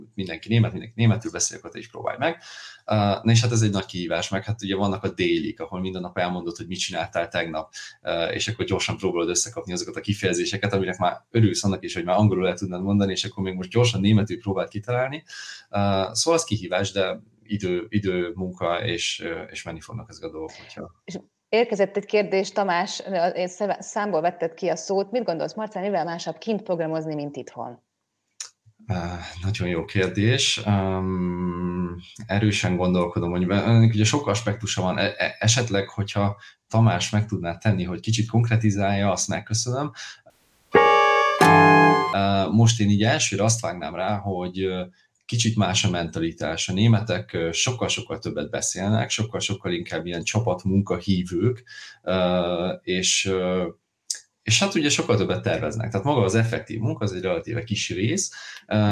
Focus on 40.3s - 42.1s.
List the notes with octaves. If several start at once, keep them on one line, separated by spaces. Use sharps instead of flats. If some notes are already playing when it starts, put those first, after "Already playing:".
G#4 A#4 C#5 D5 G#5
G2 D3 E3 G4 F#5 G#5 A5 C6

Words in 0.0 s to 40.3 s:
mindenki német, mindenki németül beszél, akkor te próbálj meg. Na és hát ez egy nagy kihívás, meg hát ugye vannak a délik, ahol minden nap elmondod, hogy mit csináltál tegnap, és akkor gyorsan próbálod összekapni azokat a kifejezéseket, aminek már örülsz annak is, hogy már angolul el tudnád mondani, és akkor még most gyorsan németül próbáld kitalálni. Szóval az kihívás, de idő, idő munka, és, és menni fognak ezek a dolgok. Hogyha... Érkezett egy kérdés, Tamás, számból vetted ki a szót. Mit gondolsz, Marcel, mivel másabb kint programozni, mint itthon? Nagyon jó kérdés. Erősen gondolkodom, hogy ugye sok aspektusa van. E- e- esetleg, hogyha Tamás meg tudná tenni, hogy kicsit konkretizálja, azt megköszönöm.